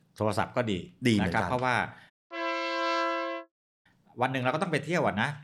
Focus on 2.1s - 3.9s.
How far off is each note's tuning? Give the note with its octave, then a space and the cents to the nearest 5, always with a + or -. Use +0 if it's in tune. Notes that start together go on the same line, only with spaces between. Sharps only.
E4 +30 C5 +35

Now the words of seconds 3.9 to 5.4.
วันหนึ่งเราก็ต้องไปเที่ยวอะนะ